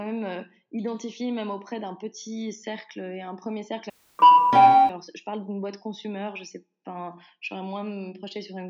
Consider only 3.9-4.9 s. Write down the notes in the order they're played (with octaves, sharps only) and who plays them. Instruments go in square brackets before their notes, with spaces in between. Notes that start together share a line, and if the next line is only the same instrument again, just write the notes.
[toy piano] B5 D6
[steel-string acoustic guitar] C#4 G5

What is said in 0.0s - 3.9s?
même euh, identifier même auprès d'un petit cercle et un premier cercle.